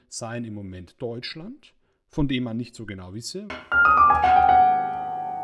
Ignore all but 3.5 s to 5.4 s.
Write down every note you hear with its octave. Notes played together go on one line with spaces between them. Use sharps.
F6
D#6
D6
G#5
F#5
G5
F#5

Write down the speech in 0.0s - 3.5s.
seien im Moment Deutschland, von dem man nicht so genau wisse,